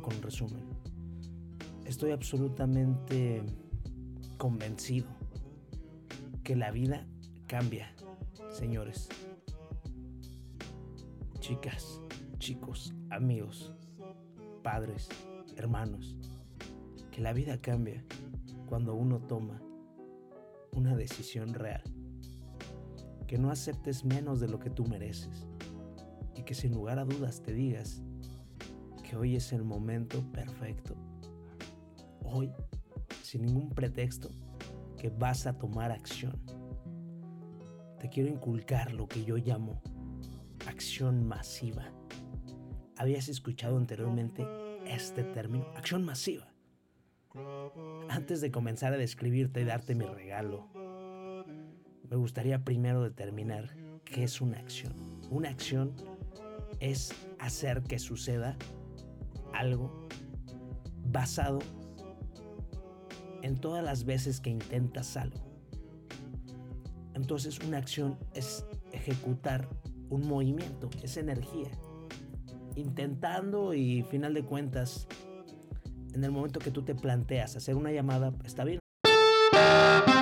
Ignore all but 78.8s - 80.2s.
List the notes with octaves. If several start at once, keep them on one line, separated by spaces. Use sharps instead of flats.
A4
G4 D#5
C4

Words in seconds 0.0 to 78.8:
con resumen? Estoy absolutamente convencido que la vida cambia, señores. Chicas, chicos, amigos, padres, hermanos, que la vida cambia cuando uno toma una decisión real. Que no aceptes menos de lo que tú mereces y que sin lugar a dudas te digas que hoy es el momento perfecto. Hoy, sin ningún pretexto, que vas a tomar acción. Te quiero inculcar lo que yo llamo acción masiva. ¿Habías escuchado anteriormente este término? Acción masiva. Antes de comenzar a describirte y darte mi regalo, me gustaría primero determinar qué es una acción. Una acción es hacer que suceda algo basado en todas las veces que intentas algo. Entonces una acción es ejecutar un movimiento, es energía. Intentando y final de cuentas, en el momento que tú te planteas hacer una llamada, está bien